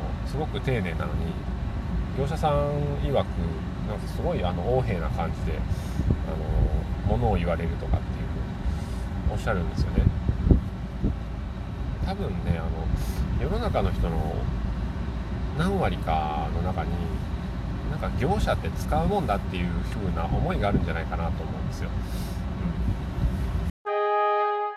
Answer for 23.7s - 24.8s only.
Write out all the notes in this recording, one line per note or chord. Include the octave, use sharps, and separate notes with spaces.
G#4 D#5 G5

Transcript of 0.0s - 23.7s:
すごく丁寧なのに業者さん曰くなんかすごいあの横柄な感じであの物を言われるとかってっしゃるんですよね。多分ねあの世の中の人の何割かの中になんか業者って使うもんだっていう風な思いがあるんじゃないかなと思うんですよ、